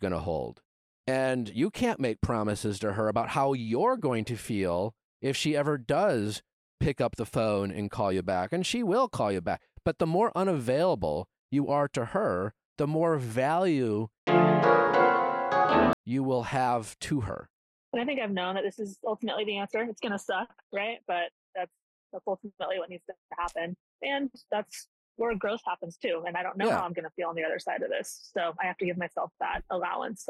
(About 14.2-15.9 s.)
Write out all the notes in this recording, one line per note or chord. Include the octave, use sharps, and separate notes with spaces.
D3 F3 A3 F4 G#4
A#3 G#4 A#4 B4 C#5
C4 F4 B4 C#5 F5 F#5
G#4 C#5 F#5
E2 A3 C4 D4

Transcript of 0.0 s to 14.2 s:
going to hold. And you can't make promises to her about how you're going to feel if she ever does pick up the phone and call you back. And she will call you back. But the more unavailable you are to her, the more value